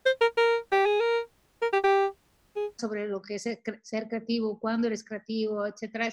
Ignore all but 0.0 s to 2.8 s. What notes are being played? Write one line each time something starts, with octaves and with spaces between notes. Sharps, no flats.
C5
A#4
A#4
G4
G#4
A#4
A#4
G4
G4
G#4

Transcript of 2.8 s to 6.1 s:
sobre lo que es ser creativo, cuándo eres creativo, etcétera.